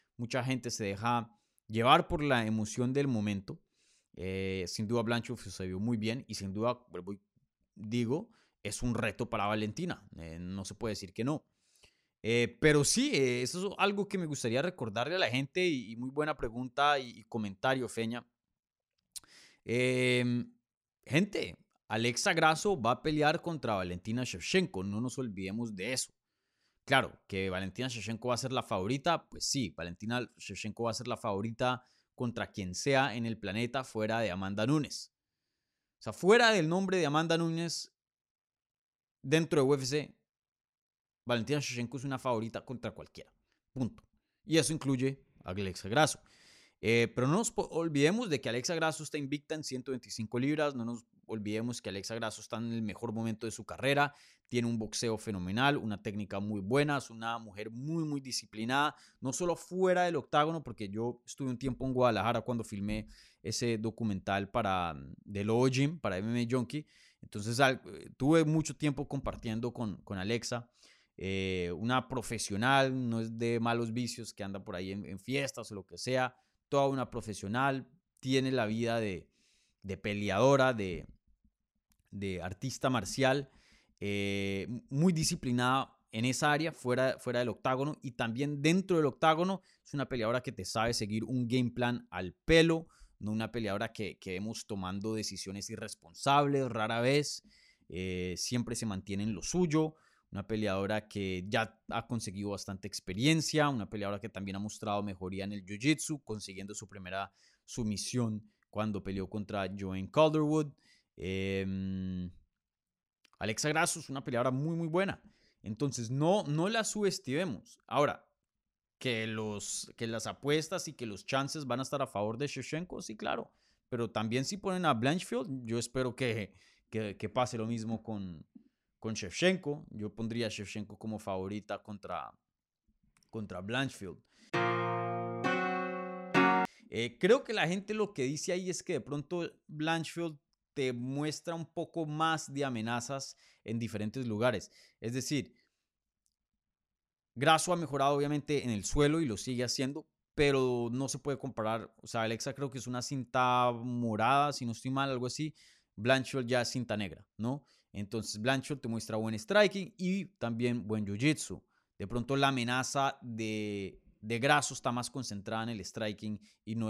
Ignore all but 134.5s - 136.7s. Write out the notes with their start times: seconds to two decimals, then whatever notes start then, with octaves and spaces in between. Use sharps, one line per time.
134.54 A#2 F3 A#3
135.44 F#3 C4 F#4
136.34 F#3 A#3 C#4 F#4